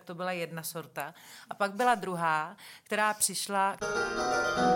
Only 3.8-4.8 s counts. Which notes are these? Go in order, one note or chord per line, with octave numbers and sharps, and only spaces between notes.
G#3 A#4 C#5 G#5
A#3 F4 G4
C4 D#4 F#4 B4
F4 A#4 B4 D5 F5
D#5 C6 D6
E2 E3 F#3 B3 D#4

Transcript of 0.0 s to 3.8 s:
to byla jedna sorta. A pak byla druhá, která přišla,